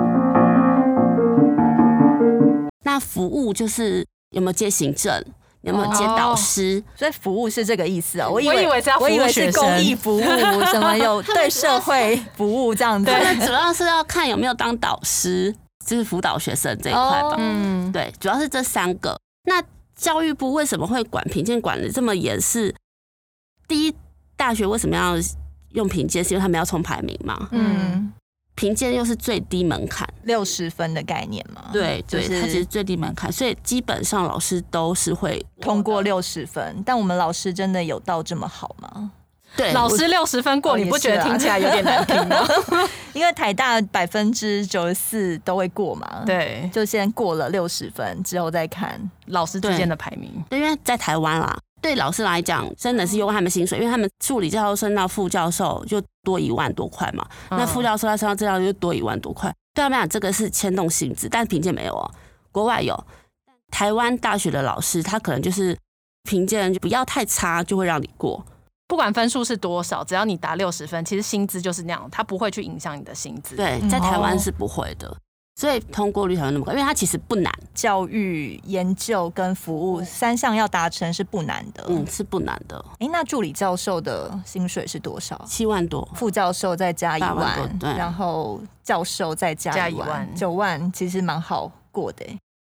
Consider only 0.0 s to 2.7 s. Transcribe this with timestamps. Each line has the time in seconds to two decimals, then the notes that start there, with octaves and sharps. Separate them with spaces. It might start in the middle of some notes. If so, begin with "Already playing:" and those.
Already playing: A#1
0.14 C4
0.35 A#1
0.55 C4
0.76 C4
0.97 A#1
1.17 A#3
1.37 D3
1.58 D#2
1.78 D#2
1.99 D3
2.20 A#3
2.40 D3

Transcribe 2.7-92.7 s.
那服务就是有没有接行政，有没有接导师？哦、所以服务是这个意思啊、哦。我以为，我以为是要服务学生，我以为是公益服务，什么有对社会服务这样子。对，主要是要看有没有当导师，就是辅导学生这一块吧。哦、嗯，对，主要是这三个。那教育部为什么会管评鉴管的这么严？是第一，大学为什么要用评鉴？是因为他们要冲排名嘛？嗯。评鉴又是最低门槛，六十分的概念嘛？对，对，它其实最低门槛，所以基本上老师都是会通过六十分。但我们老师真的有到这么好吗？对，老师六十分过，你不觉得听起来有点难听吗？因为台大百分之九十四都会过嘛。对，就先过了六十分之后再看老师之间的排名。对，因为在台湾啦。对老师来讲，真的是用他们薪水，因为他们助理教授升到副教授就多一万多块嘛。那副教授他升到这样就多一万多块。对他们讲，这个是牵动薪资，但评鉴没有哦。国外有，台湾大学的老师他可能就是评鉴就不要太差，就会让你过。不管分数是多少，只要你达六十分，其实薪资就是那样，他不会去影响你的薪资。对，在台湾是不会的。所以通过率才会那么高，因为它其实不难。教育、研究跟服务三项要达成是不难的，嗯，是不难的。哎，那助理教授的薪水是多少？七万多，副教授再加一万，万对，然后教授再加一万，九万，万其实蛮好过的。